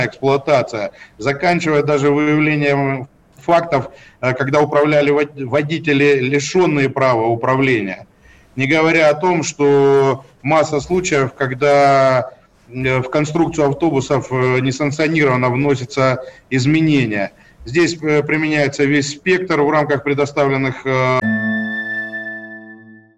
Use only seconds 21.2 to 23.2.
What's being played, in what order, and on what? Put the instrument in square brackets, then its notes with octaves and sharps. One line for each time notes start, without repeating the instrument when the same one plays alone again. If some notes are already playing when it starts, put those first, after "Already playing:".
[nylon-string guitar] A2 A3 F5 [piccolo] A6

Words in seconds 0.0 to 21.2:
эксплуатация, заканчивая даже выявлением фактов, когда управляли водители, лишенные права управления. Не говоря о том, что масса случаев, когда э, в конструкцию автобусов э, несанкционированно вносятся изменения. Здесь э, применяется весь спектр в рамках предоставленных